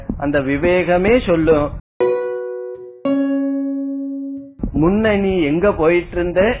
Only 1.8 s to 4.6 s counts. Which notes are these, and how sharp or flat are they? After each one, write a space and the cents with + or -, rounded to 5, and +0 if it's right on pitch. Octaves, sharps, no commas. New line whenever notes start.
F#4 +0 B4 -10
C#4 -15 C#5 +10